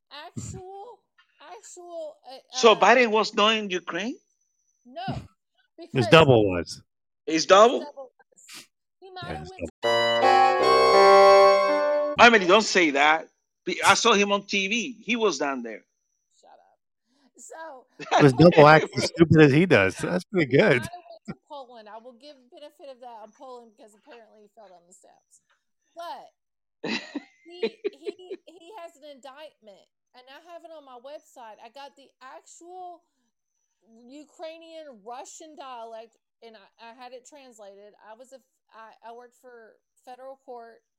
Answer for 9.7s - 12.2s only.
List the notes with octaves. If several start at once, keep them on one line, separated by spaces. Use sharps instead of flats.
A#2 B5
C4 F#4 G#5
C2 C5 C#6
G3
D4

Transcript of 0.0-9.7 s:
actual actual uh, so um Biden was not in Ukraine. no His double was. His double. double he might Yeah, have his double.